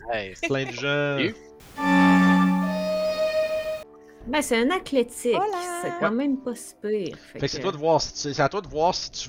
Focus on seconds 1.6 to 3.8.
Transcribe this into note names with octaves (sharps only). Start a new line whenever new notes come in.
F#3 C#4 A5 D6
D#5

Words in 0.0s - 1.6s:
Hey, Plein de gens.